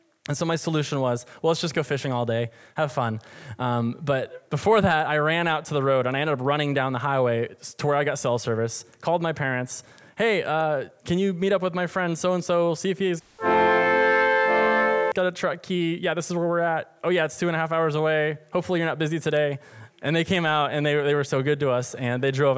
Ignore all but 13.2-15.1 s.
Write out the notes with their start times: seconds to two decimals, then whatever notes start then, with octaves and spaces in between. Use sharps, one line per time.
13.42 A2 F3 A3 C4 F4 A4 C5
14.45 F3 A3 D4 F4